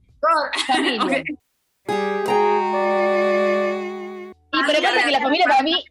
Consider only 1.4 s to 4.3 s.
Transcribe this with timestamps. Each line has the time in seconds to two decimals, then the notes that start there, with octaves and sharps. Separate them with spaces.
1.89 G3 G4 G#4
2.28 G#3 F#4 G#4 G5 A#5
2.75 D5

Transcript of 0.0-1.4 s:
Familia.